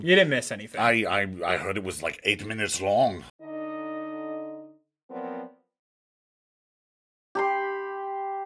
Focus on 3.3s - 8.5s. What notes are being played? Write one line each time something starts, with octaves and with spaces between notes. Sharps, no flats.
D3 D#4 D#5
F3 F#3 B3 C4 A#4 D5
G4 B5 C6